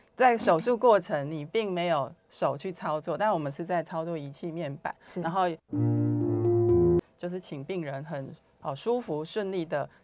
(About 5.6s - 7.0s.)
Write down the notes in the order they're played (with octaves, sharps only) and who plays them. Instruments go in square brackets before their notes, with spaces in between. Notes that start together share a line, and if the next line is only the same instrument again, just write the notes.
[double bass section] A#2 [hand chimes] D4
[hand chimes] D4
[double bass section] A2 [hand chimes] F4
[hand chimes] F4
[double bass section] E2 [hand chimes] F4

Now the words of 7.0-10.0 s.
就是请病人很。好舒服顺利的